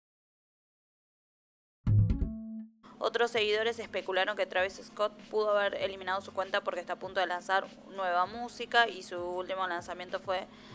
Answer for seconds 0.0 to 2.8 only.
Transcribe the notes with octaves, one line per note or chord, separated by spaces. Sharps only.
G#2
E3
C#4
A3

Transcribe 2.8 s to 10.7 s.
Otros seguidores especularon que Travis Scott pudo haber eliminado su cuenta porque está a punto de lanzar nueva música y su último lanzamiento fue